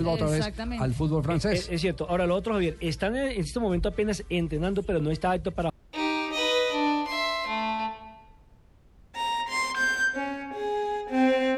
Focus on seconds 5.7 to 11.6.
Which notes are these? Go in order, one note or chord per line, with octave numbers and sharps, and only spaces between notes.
D#4 G4
B4 D#5
D4
E5 C6
A3
A#5
C6
G6
C#4
G#4
C4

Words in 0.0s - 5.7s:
vuelva otra vez al fútbol francés. Es, es cierto. Ahora, lo otro, Javier, están en, este momento apenas entrenando, pero no está apto para